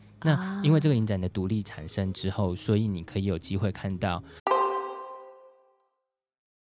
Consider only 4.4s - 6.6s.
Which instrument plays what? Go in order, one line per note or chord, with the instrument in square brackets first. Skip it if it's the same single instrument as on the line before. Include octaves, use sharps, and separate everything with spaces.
[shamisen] G4 C5